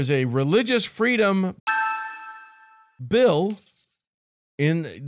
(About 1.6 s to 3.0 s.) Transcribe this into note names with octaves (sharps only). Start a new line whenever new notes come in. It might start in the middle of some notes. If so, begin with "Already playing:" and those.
A5 E6 G6 A6